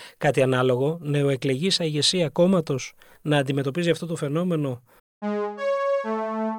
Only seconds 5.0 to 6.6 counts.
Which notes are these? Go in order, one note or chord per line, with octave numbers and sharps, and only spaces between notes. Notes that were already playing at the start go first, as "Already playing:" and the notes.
G#3
C#5
A3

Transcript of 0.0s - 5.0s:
κάτι ανάλογο. Νεοεκλεγήσα ηγεσία κόμματος να αντιμετωπίζει αυτό το φαινόμενο